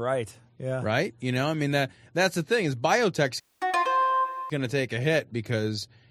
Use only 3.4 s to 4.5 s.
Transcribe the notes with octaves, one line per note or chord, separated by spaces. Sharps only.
F#4
F4
C5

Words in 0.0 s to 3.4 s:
right. Yeah. right? You know, I mean that that's the thing is biotech's